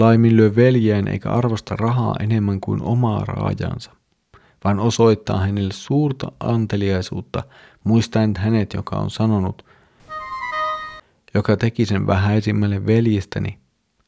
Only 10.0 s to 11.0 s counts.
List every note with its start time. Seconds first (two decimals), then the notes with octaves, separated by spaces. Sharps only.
10.10 D#5
10.20 C6
10.31 C6
10.41 B5
10.52 D#5